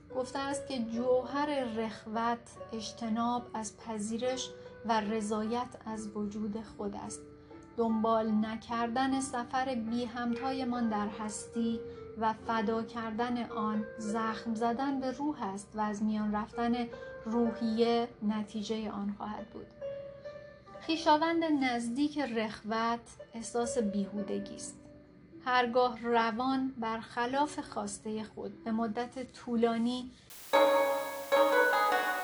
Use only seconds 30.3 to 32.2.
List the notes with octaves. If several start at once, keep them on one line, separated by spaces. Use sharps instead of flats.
C#3 G#3 D#4 C#5
C#3 G#3 D#4 C#5
B4
G#4
F#4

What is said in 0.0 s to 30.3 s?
گفته است که جوهر رخوت اجتناب از پذیرش و رضایت از وجود خود است. دنبال نکردن سفر بی همتایمان در هستی و فدا کردن آن زخم زدن به روح است و از میان رفتن روحیه نتیجه آن خواهد بود. خیشاوند نزدیک رخوت احساس بیهودگی است. هرگاه روان برخلاف خواسته خود به مدت طولانی